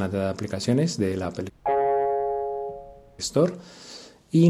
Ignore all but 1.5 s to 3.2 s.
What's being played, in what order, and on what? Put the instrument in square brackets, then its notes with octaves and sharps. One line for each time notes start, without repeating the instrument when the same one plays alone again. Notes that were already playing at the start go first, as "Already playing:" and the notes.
[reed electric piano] G#4 C#5 F5 G#5